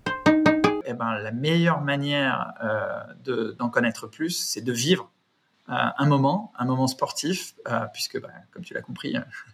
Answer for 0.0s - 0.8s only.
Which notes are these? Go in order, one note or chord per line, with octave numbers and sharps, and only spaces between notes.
C5
D#4
D#4
G#4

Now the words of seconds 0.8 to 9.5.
Et eh ben, la meilleure manière d'en connaître plus, c'est de vivre un moment, un moment sportif, puisque, bah, comme tu l'as compris,